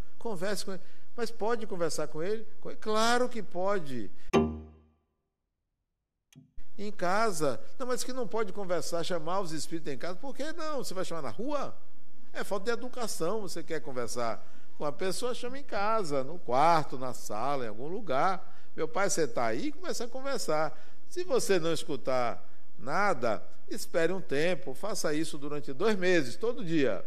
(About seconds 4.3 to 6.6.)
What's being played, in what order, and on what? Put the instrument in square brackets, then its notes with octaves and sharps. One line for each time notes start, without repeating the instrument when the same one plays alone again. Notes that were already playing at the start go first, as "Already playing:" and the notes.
[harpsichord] D#2 F4 G4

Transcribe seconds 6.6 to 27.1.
Em casa. Não, mas que não pode conversar, chamar os espíritos em casa. Por que não? Você vai chamar na rua? É falta de educação. Você quer conversar com a pessoa, chama em casa, no quarto, na sala, em algum lugar. Meu pai, você está aí? Começa a conversar. Se você não escutar nada, espere um tempo, faça isso durante dois meses, todo dia.